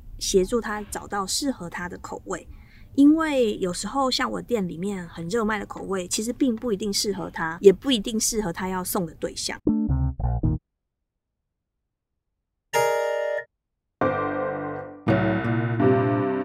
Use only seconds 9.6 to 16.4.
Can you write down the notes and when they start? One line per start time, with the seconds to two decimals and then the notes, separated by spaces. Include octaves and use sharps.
9.67 A3 D4
9.88 C#2 C3
10.19 D#1 A#1
10.43 G#1 D#2 A#2 D#3
12.74 G#4 A#4 D5 D#5 A#5
14.01 G1 C5 D6
15.08 C2 A2 F#3
15.44 A#2
15.80 G2 C3 G3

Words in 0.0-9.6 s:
协助他找到适合他的口味。因为有时候像我店里面很热卖的口味，其实并不一定适合他，也不一定适合他要送的对象。